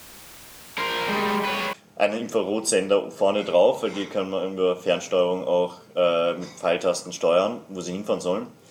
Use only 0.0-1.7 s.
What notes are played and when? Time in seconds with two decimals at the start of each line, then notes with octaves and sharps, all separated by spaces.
0.78 A#4 C5
1.09 G3 G#3
1.44 B4 C#5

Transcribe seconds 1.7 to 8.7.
Einen Infrarotsender vorne drauf, weil die kann man über Fernsteuerung auch äh, mit Pfeiltasten steuern, wo sie hinfahren sollen.